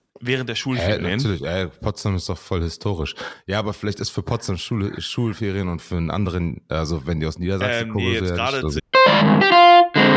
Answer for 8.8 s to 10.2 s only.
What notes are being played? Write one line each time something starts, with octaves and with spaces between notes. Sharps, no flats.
C5
G2 D#3 G#3 D5
G4
F4
D3 G#3 C4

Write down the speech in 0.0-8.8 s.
Während der Äh, Schulferien. natürlich, äh, Potsdam ist doch voll historisch. Ja, aber vielleicht ist für Potsdam Schule, Schulferien und für einen anderen, also wenn die aus Niedersachsen Ähm, kommen, nee, so, jetzt ja, gerade zu so.